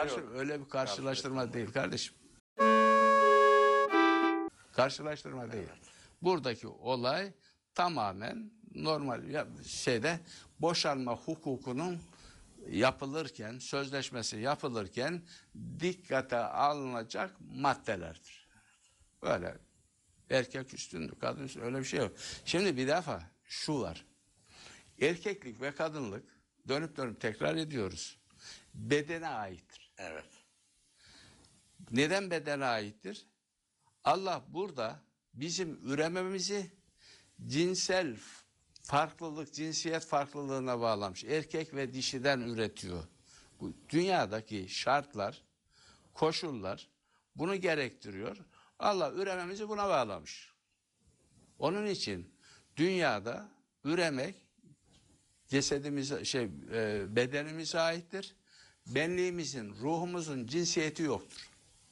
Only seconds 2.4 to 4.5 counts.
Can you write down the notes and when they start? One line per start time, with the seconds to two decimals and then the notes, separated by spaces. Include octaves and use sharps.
2.59 A3 C#5
3.17 G#4
3.90 E4 G4